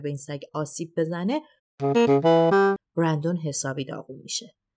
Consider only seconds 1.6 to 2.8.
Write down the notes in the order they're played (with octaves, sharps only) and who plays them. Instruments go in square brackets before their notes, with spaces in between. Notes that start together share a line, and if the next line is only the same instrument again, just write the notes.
[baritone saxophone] C#3
A#3
C#3
E3
G3